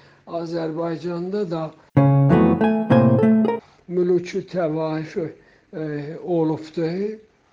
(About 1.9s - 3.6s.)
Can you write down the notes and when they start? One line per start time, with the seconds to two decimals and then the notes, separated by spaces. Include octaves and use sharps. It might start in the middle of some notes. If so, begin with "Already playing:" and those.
1.97 C#3 C#4
2.29 F2 E3 F#3 G3 A3 B3
2.61 A3 G#5
2.90 A2 C3 A#3 C5 G#5
3.19 A3 A4
3.45 G#4 A#4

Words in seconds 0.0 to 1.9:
Azərbaycanda da